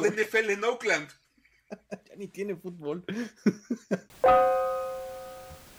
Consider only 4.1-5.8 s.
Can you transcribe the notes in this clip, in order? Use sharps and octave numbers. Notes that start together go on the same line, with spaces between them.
C5 F#5 D#6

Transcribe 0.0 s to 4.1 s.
de NFL en Oakland. ya ni tiene fútbol.